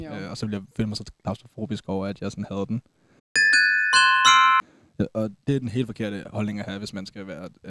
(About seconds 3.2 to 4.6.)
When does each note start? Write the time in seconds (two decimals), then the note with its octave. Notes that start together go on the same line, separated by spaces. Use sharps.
3.36 G#6 A6 D#7
3.53 F#6 G#6 D#7
3.93 C6 F#6 G#6 E7 G7
4.25 C6 E6 F6 C7 D7